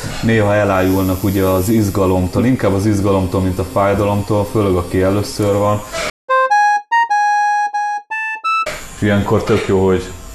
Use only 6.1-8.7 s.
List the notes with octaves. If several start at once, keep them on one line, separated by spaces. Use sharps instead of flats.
C5
G#5
A#5
G#5
G#5
A5
E6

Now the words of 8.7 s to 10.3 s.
és ilyenkor tök jó, hogy